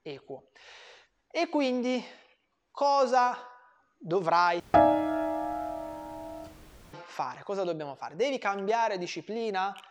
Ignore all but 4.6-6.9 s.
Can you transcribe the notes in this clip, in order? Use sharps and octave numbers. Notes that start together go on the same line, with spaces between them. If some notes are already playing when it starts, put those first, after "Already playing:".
D#4 D5 E5 F5 G#5